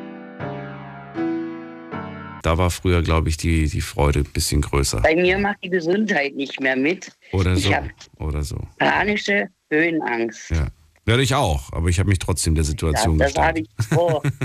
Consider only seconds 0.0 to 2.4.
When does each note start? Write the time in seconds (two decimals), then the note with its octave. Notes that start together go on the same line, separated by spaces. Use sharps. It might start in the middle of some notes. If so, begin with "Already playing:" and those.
Already playing: A2 E3 G3 B3 D4
0.40 C#2 C#3 G3 D4
1.15 A2 E3 B3 E4
1.92 F#2 D3 A3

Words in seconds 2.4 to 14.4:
Da war früher, glaube ich, die, die Freude ein bisschen größer. Bei mir macht die Gesundheit nicht mehr mit. Oder Ich so. Oder so. panische Höhenangst. Ja. Ja, ich auch. Aber ich habe mich trotzdem der Ja, Situation das habe gestellt. ich vor.